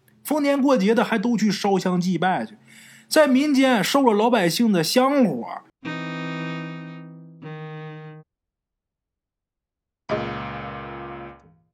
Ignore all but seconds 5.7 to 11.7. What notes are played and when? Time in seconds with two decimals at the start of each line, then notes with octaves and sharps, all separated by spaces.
5.85 E3 C4 D#4
7.43 D#3
10.09 C#2 A#2 G#3 B5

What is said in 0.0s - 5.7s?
逢年过节的还都去烧香祭拜去，在民间受了老百姓的香火，